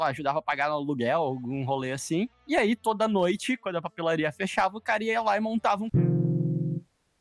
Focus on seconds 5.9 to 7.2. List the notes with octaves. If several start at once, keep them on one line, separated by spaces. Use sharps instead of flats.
C3 D#3 F3